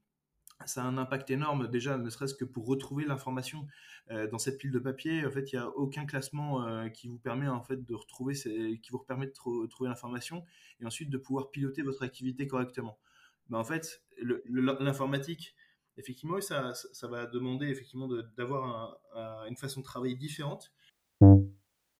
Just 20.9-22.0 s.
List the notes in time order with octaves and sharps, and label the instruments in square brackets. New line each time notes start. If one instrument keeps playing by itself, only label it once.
[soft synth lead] G2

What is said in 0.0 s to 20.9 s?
Ça a un impact énorme déjà, ne serait-ce que pour retrouver l'information euh, dans cette pile de papier. En fait, il n'y a aucun classement euh, qui vous permet en fait de retrouver, qui vous permet de tro- trouver l'information et ensuite de pouvoir piloter votre activité correctement. Ben, en fait, l'informatique, effectivement, ça, va demander effectivement d'avoir un- un- une façon de travailler différente,